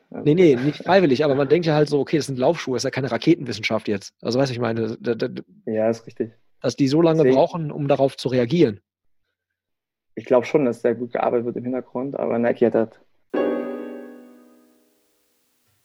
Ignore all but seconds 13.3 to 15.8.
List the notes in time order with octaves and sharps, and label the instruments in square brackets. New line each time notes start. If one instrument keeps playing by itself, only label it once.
[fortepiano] B3 D4 D#4 G4 G#4 C#5